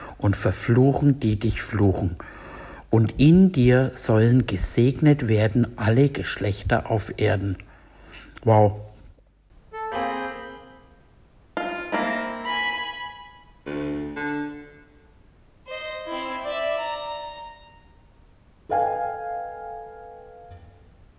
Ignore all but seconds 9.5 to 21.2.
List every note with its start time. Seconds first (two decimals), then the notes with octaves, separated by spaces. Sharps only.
9.73 A4
9.92 A#3 C4 G#4 B5 G6
11.57 F4
11.92 A#3 C4 E4
12.45 G#5 B5
13.66 D2
14.16 D3
15.67 C5 D#5
16.06 C4 E4
16.44 D5 E5
16.79 A#5
18.69 A4 B4 D#5 F5 G5 G#5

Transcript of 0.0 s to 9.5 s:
und verfluchen, die dich fluchen. Und in dir sollen gesegnet werden alle Geschlechter auf Erden. Wow.